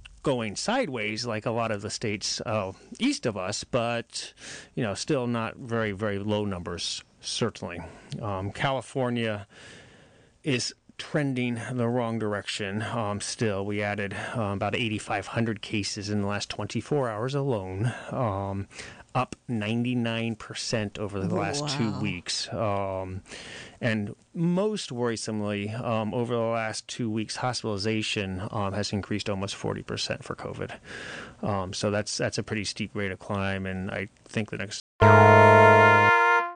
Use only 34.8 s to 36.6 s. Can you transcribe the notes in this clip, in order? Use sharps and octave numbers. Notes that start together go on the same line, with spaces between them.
G#2 A3 F4 A#4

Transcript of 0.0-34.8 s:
going sideways like a lot of the states uh, east of us, but you know, still not very very low numbers. Certainly, um, California is trending the wrong direction. Um, still, we added um, about 8,500 cases in the last 24 hours alone. Um, up 99% over the last two weeks. Um, and most worrisomely, um, over the last two weeks, hospitalization um, has increased almost 40% for COVID. Um, so that's that's a pretty steep rate of climb, and I think the next